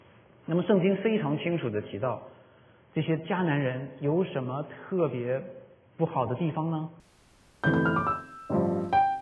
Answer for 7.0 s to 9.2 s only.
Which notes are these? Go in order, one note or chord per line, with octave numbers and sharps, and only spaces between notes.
G1 F2 E3 A3 G6
G6
F6
D6
E6
A1 G2 F3
G5